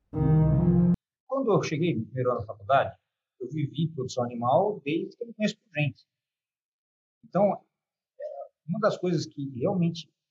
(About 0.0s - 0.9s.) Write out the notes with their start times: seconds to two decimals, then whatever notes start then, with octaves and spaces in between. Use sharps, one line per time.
0.12 C2 D#3
0.51 E3 F3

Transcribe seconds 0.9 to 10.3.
Quando eu cheguei no primeiro ano da faculdade, eu vivi produção animal desde que eu me conheço por gente. Então, é, uma das coisas que realmente